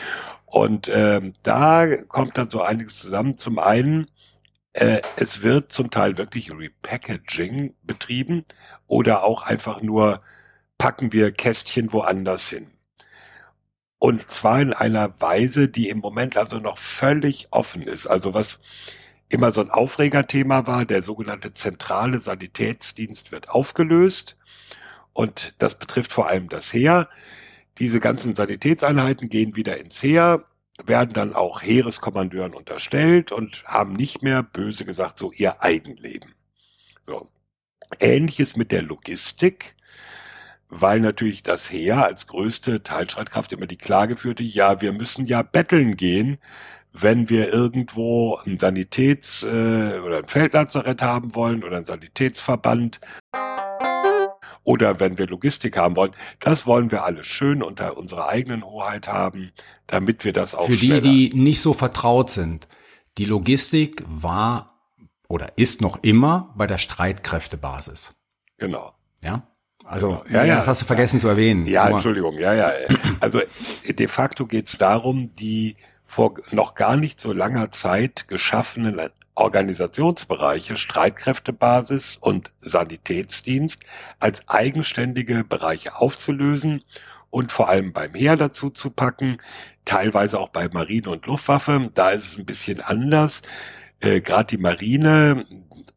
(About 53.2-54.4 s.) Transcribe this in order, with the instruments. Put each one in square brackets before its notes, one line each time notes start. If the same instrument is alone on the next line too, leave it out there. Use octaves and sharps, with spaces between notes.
[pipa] G#3 C4
G3
C4 F4
[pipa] G3 [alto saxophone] G4
[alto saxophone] G#4
G4